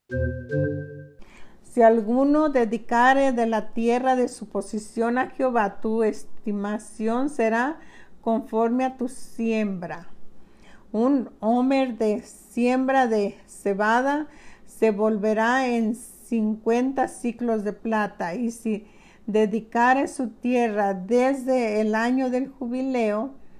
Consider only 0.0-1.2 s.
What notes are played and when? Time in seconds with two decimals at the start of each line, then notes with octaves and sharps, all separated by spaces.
0.12 E2 B2 C5
0.51 G2 D3 C5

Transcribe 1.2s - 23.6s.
Si alguno dedicare de la tierra de su posición a Jehová, tu estimación será conforme a tu siembra. Un homer de siembra de cebada se volverá en cincuenta ciclos de plata, y si dedicare su tierra desde el año del jubileo,